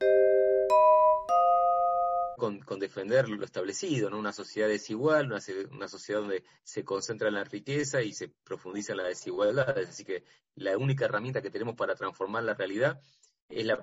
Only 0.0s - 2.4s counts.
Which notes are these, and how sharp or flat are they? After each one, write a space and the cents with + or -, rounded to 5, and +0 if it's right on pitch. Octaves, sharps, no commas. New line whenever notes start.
G4 +0 C5 +0 D#5 +0
D#5 +0 B5 +0
C5 +0 F5 +0 D#6 +0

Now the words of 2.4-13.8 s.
con, defender lo establecido, ¿no? Una sociedad desigual, una, sociedad donde se concentra en la riqueza y se profundiza la desigualdad. Así que la única herramienta que tenemos para transformar la realidad es la